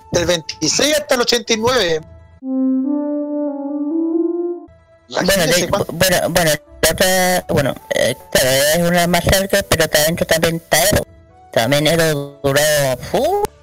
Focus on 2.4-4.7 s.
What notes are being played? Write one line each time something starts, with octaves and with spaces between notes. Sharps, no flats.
C4
D4
D4
C#4
D4
E4
F4